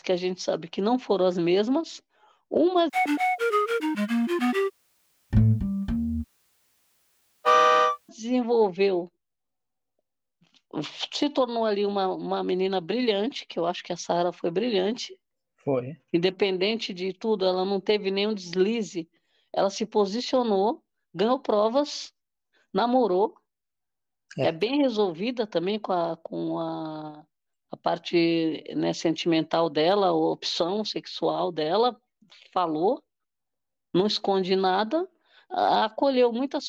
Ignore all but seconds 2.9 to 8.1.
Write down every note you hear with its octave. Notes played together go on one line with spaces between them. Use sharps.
F#5
D4
F#5
A#4
G#4
A#4
D#4
G#3
A#3
F4
B3
G4
A2 A3
G3
D#2
B4 D#5 G5 D6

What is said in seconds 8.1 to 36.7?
desenvolveu, se tornou ali uma, uma menina brilhante, que eu acho que a Sara foi brilhante. Foi. Independente de tudo, ela não teve nenhum deslize. Ela se posicionou, ganhou provas, namorou. É, é bem resolvida também com a, com a, a parte né, sentimental dela, a opção sexual dela, falou, não esconde nada, acolheu muitas